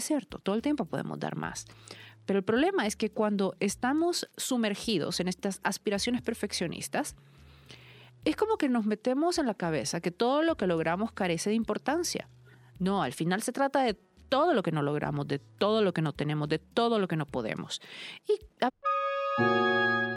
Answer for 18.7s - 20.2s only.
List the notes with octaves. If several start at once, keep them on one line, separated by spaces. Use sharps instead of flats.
C#5 D#6
A#2 F#4 G#5